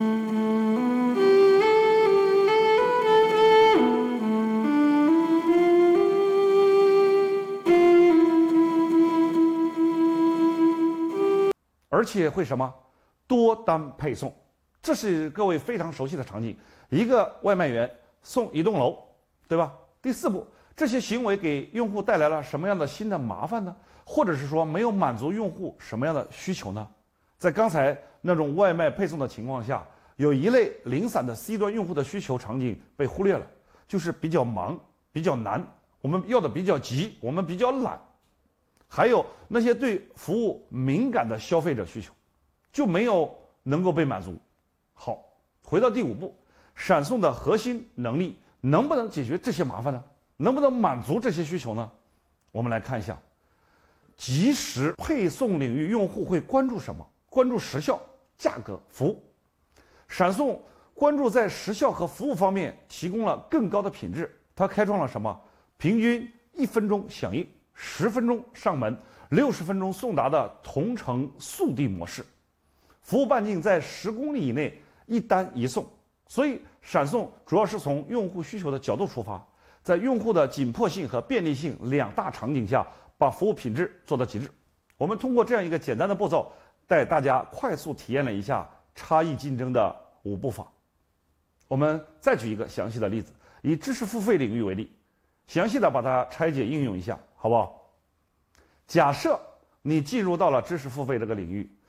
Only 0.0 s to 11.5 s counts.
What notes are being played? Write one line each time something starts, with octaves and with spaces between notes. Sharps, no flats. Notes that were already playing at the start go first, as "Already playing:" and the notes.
Already playing: A3
A3
B3
G4
A4
G4
A4
B4
A4
A4
B3
A3
D4
E4
F4
G4
F4
E4
E4
E4
E4
G4